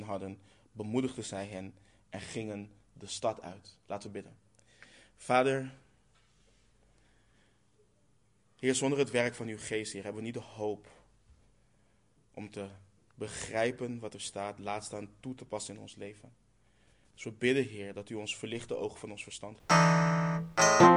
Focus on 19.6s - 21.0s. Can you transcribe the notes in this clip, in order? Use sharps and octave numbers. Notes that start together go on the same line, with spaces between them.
D3 E3 D#4
A2 G#3 D#5
F3 C4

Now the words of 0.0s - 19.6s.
hadden, bemoedigden zij hen en gingen de stad uit. Laten we bidden. Vader, Heer, zonder het werk van uw geest, Heer, hebben we niet de hoop om te begrijpen wat er staat, laat staan toe te passen in ons leven. Dus we bidden, Heer, dat u ons verlichte ogen van ons verstand